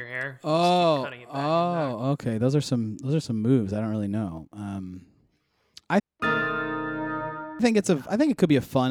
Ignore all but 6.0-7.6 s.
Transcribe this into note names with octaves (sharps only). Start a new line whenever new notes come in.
E1 D#3 A3 C4 D#4 D#6 F6 A6